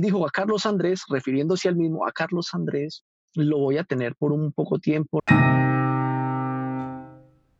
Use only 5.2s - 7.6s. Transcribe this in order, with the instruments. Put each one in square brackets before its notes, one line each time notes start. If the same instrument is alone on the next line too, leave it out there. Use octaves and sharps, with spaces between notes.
[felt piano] C3 D#3 A#6 D#7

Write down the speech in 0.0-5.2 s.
dijo a Carlos Andrés, refiriéndose al mismo, a Carlos Andrés, lo voy a tener por un poco tiempo,